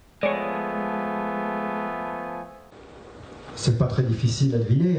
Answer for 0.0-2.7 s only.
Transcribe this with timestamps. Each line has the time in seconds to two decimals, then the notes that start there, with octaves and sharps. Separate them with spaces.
0.23 F3 G#3 A3 B3 C#5 D5 G#5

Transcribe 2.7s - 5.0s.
C'est pas très difficile à deviner.